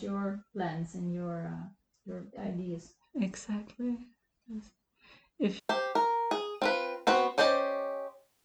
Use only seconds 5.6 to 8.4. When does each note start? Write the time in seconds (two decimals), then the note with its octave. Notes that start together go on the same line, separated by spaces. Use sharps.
5.69 G4 C5
5.95 A#4
6.31 G#4
6.62 C4 F4 B4
7.07 B3 C4 F#4 B4
7.38 C#4 G4 C5 D5 D#5